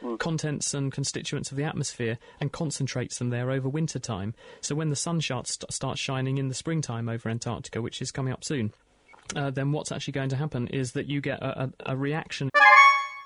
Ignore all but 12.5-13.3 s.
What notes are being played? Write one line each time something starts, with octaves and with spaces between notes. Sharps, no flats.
D5
G#5
C6
D5
C#6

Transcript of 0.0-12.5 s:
contents and constituents of the atmosphere and concentrates them there over winter time. So when the sun starts, starts shining in the springtime over Antarctica, which is coming up soon, uh, then what's actually going to happen is that you get a, a, a reaction